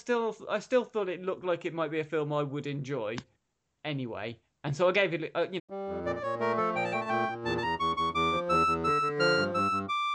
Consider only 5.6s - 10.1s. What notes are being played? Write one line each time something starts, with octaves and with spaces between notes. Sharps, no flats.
G3
F2
A#2 D5
D5
A#2 C#5
A3 A#4
F3 A4
A#2 G5
A5
A3 G5
A5
A#2 G5
A#2
E2 A5
A5
E2 A#5
E2 C#6
E2 C#6
E2 D6
F3
E2 E6
E2
D3 E6
D3
F3 F6
G2
G2 E6
G2
D6